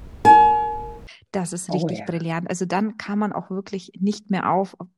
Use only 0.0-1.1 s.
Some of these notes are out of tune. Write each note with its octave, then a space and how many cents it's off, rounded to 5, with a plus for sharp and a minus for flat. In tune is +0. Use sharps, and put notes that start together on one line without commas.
A#4 +0 G#5 +40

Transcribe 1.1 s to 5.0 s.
das ist oh richtig oh, ja. brillant. Also dann kann man auch wirklich nicht mehr auf,